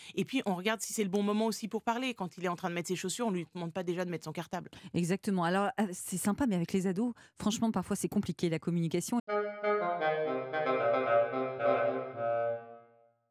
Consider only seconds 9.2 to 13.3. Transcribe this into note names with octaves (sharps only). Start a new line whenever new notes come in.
G#3
G#3
F3
D#3
C3
D#3
C3
A#2
C3
A#2
C3
A#2
C3
A#2
C3
A#2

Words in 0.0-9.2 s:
Et puis, on regarde si c'est le bon moment aussi pour parler. Quand il est en train de mettre ses chaussures, on lui demande pas déjà de mettre son cartable. Exactement. Alors, euh, c'est sympa, mais avec les ados, franchement, parfois, c'est compliqué la communication.